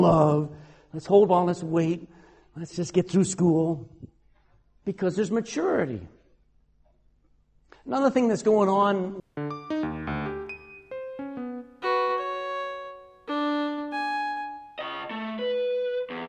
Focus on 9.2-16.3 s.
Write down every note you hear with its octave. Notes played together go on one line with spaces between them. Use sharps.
D3
D6
D#4
D#2
D2
G4
D#7
C5
C#4
B3
F#4 B4
C#5
D4
G#5
C#3 D#5
A3
B4
E2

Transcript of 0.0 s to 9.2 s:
love. Let's hold on, let's wait. Let's just get through school. Because there's maturity. Another thing that's going on